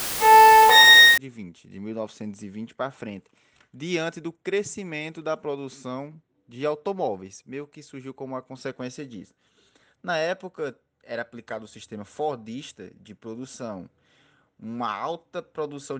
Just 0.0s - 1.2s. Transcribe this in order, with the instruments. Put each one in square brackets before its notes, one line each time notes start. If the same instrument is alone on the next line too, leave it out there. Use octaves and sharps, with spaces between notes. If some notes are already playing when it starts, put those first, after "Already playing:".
[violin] A4
A#6